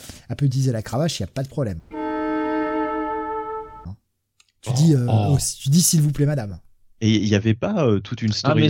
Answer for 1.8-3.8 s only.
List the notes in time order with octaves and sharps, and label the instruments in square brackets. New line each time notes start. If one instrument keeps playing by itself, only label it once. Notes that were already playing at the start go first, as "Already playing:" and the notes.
[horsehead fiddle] D#4 [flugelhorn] A4